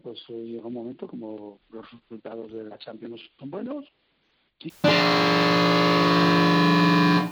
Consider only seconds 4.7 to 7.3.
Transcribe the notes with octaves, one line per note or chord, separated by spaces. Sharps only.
D4 G#4